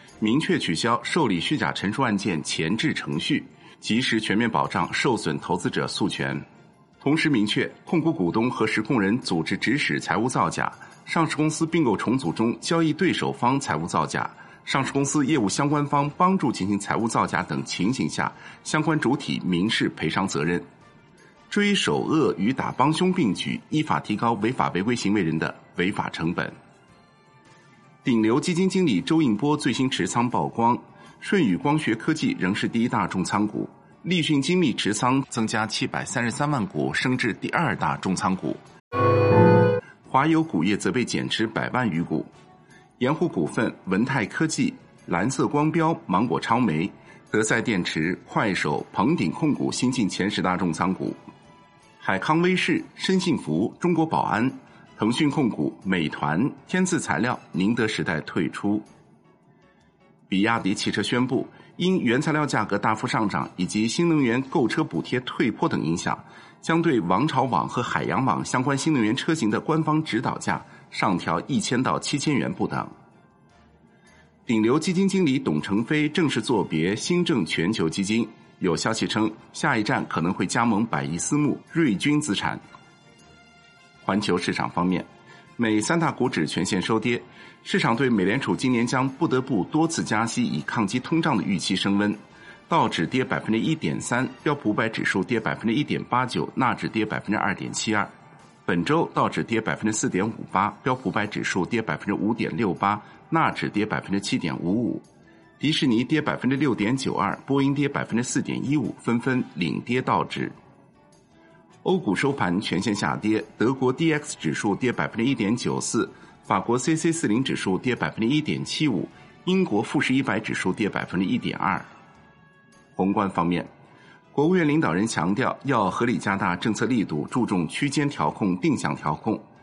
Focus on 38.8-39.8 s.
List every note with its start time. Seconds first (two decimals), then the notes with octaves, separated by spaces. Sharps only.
38.93 G#2 C3 F4 G4 B4 C#6
39.30 A2 F3 G#4 C5 A5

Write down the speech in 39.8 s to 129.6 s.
华友钴业则被减持百万余股，盐湖股份、文泰科技、蓝色光标、芒果超媒、德赛电池、快手、鹏鼎控股新进前十大重仓股，海康威视、深信服、中国宝安、腾讯控股、美团、天赐材料、宁德时代退出。比亚迪汽车宣布，因原材料价格大幅上涨以及新能源购车补贴退坡等影响。将对王朝网和海洋网相关新能源车型的官方指导价上调一千到七千元不等。顶流基金经理董成飞正式作别新政全球基金，有消息称下一站可能会加盟百亿私募瑞军资产。环球市场方面，美三大股指全线收跌，市场对美联储今年将不得不多次加息以抗击通胀的预期升温。道指跌百分之一点三，标普五百指数跌百分之一点八九，纳指跌百分之二点七二。本周道指跌百分之四点五八，标普五百指数跌百分之五点六八，纳指跌百分之七点五五。迪士尼跌百分之六点九二，波音跌百分之四点一五，纷纷领跌道指。欧股收盘全线下跌，德国 D X 指数跌百分之一点九四，法国 C C 四零指数跌百分之一点七五，英国富时一百指数跌百分之一点二。宏观方面，国务院领导人强调，要合理加大政策力度，注重区间调控、定向调控，